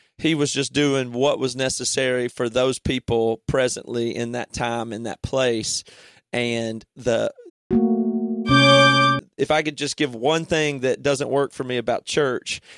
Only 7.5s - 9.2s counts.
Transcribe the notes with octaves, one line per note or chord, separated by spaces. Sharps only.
A3 A#3 F#4
C3 C#4 C#5 D6 G6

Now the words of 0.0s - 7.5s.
he was just doing what was necessary for those people presently in that time in that place and the